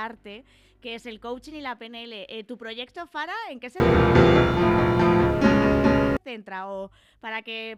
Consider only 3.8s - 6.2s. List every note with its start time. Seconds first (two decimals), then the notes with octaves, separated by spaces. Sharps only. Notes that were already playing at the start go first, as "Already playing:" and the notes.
Already playing: E1 E2 C3 F3 A#3
3.94 E1
4.15 E2 C3 F3 A#3
4.35 B1
4.57 A2 F3
4.78 B1
4.99 A2 F3
5.20 C#2
5.41 B2 G#3 C#4
5.62 C#2
5.84 B2 G#3 C#4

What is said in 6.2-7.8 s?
centra? O para que,